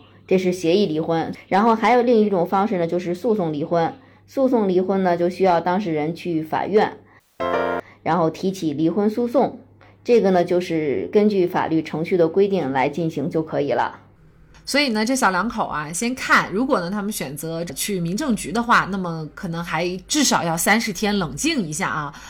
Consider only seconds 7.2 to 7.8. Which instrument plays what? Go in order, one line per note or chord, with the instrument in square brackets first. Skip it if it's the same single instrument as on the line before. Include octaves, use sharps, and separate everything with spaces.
[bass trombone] F2 [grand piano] C5 E5
[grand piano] A#4 D5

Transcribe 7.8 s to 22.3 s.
然后提起离婚诉讼。这个呢，就是根据法律程序的规定来进行就可以了。所以呢，这小两口啊，先看，如果呢他们选择去民政局的话，那么可能还至少要三十天冷静一下啊。